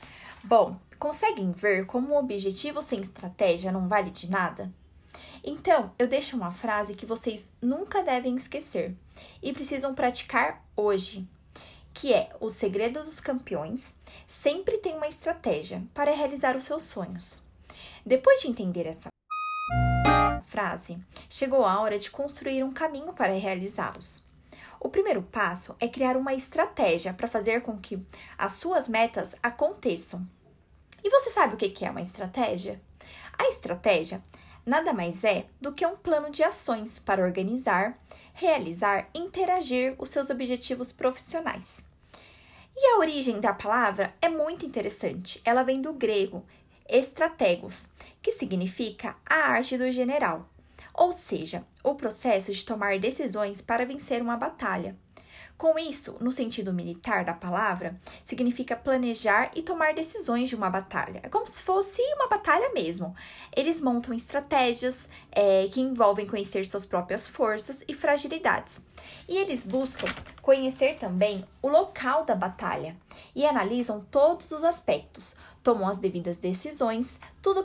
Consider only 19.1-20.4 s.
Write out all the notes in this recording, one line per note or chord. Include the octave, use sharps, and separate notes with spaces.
D#6
B1 F5
D4 G#4 D#5 G5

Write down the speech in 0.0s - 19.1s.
Bom, Conseguem ver como um objetivo sem estratégia não vale de nada? Então, eu deixo uma frase que vocês nunca devem esquecer e precisam praticar hoje, que é: o segredo dos campeões sempre tem uma estratégia para realizar os seus sonhos. Depois de entender essa